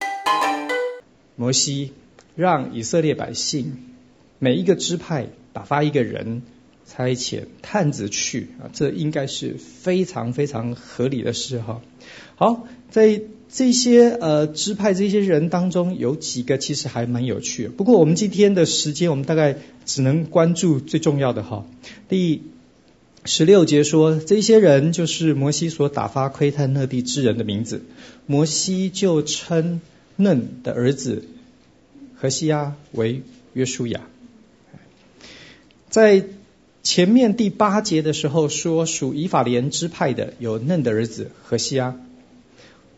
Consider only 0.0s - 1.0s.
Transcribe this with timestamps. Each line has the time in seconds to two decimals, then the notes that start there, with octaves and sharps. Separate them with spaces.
0.01 G4
0.26 D#3 G#3 B5 C6
0.41 D3 A4 G5
0.69 B4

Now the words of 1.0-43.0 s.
摩西让以色列百姓每一个支派。打发一个人差遣探子去啊，这应该是非常非常合理的事哈。好，在这些呃支派这些人当中，有几个其实还蛮有趣的。不过我们今天的时间，我们大概只能关注最重要的哈。第十六节说，这些人就是摩西所打发窥探那地之人的名字。摩西就称嫩的儿子何西阿为约书亚。在前面第八节的时候说，属以法莲支派的有嫩的儿子何西阿。